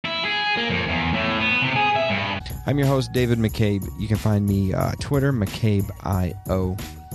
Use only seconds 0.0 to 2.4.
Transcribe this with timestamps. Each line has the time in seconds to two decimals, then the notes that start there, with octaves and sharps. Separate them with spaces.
0.05 E4
0.25 G#4
0.57 A#3
0.70 F2
0.88 E2
1.14 A2
1.40 B3
1.62 C3
1.76 G#4
1.96 E5
2.09 G2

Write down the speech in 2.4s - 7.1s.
I'm your host, David McCabe. You can find me uh, Twitter, McCabeIO.